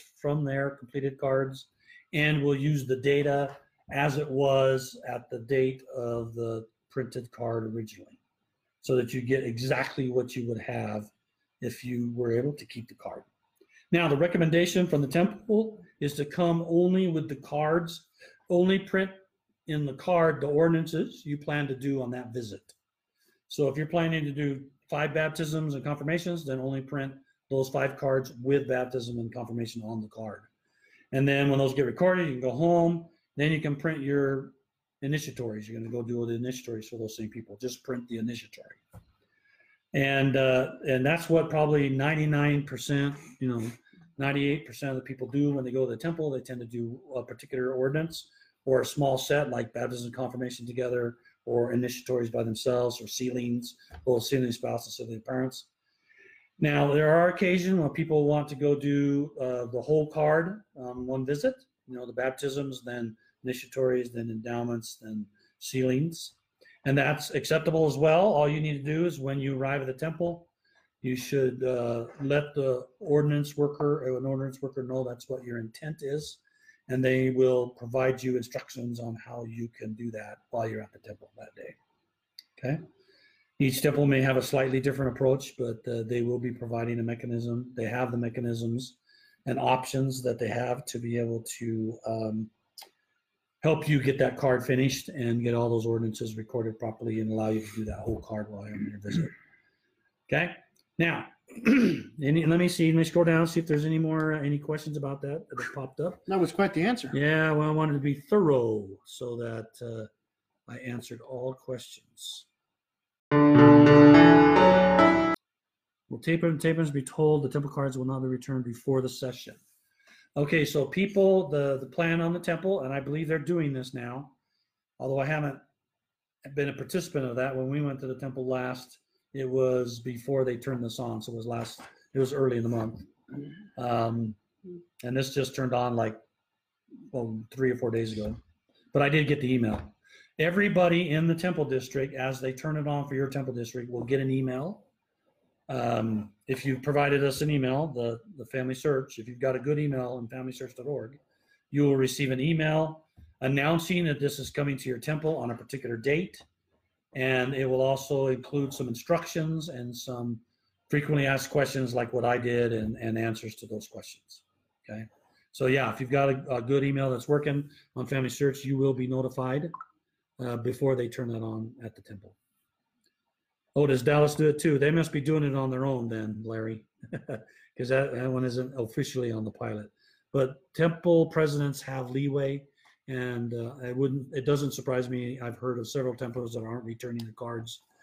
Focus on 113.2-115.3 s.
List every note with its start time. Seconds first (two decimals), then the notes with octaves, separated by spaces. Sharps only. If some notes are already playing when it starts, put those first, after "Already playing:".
113.31 D3
113.55 B2
113.58 D3
113.86 D3
114.14 E3
114.56 F#3
114.99 E4